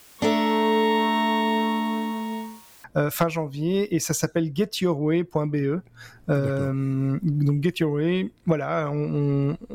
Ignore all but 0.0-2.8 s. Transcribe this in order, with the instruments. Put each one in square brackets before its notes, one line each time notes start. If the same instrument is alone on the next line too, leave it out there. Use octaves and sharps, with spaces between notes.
[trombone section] A3 [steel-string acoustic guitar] D4 A4 E5 [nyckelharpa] A#5 C#6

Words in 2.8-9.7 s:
fin janvier, et ça s'appelle getyourway.be. Euh, donc Get Your Way, voilà, on, on,